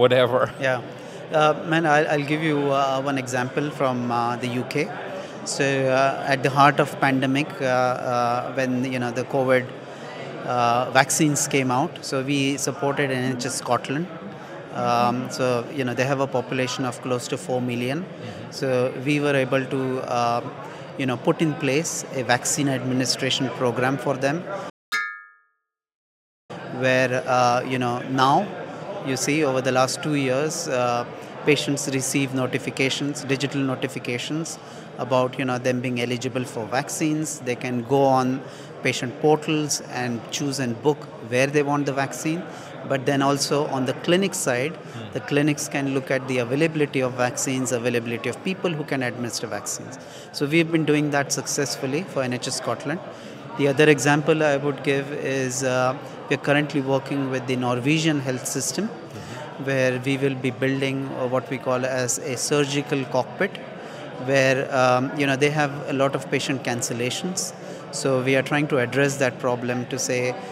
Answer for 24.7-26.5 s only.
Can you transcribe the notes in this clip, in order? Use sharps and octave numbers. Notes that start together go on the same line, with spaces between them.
D#6 F6 G#6 A6 C7 C#7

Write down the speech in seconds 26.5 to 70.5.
where uh, you know now you see over the last two years uh, patients receive notifications digital notifications about you know them being eligible for vaccines they can go on patient portals and choose and book where they want the vaccine. But then also on the clinic side the clinics can look at the availability of vaccines availability of people who can administer vaccines. So we've been doing that successfully for nhs scotland. The other example I would give is uh, we're currently working with the Norwegian health system, where we will be building uh, what we call as a surgical cockpit, where um, you know they have a lot of patient cancellations. So we are trying to address that problem to say